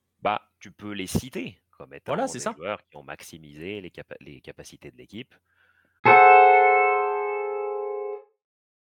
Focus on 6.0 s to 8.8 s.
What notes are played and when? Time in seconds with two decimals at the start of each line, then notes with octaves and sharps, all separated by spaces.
6.06 G#4 A4 C5 F#5